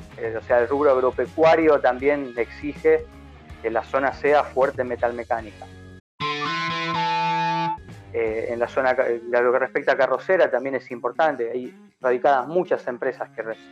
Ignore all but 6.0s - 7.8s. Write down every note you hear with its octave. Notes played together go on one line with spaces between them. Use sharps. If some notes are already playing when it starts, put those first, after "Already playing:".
D3 C6
D6
E3 C6
E3
C6
E3 A5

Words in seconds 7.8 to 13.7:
Eh, en la zona, lo que respecta a carrocera también es importante. Hay radicadas muchas empresas que